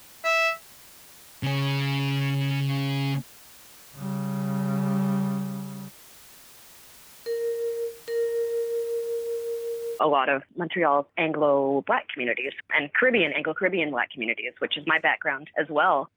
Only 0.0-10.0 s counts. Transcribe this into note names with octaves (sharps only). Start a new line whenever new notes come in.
E5
C#3 C#4
C#3 G3
A#4
A#4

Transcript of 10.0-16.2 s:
a lot of Montreal's Anglo Black communities and Caribbean, Anglo Caribbean Black communities, which is my background as well.